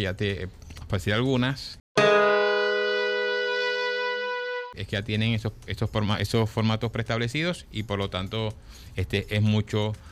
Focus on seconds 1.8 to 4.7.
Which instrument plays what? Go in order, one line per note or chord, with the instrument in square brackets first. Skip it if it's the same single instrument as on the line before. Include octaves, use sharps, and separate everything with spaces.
[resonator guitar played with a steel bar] G#3 [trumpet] B4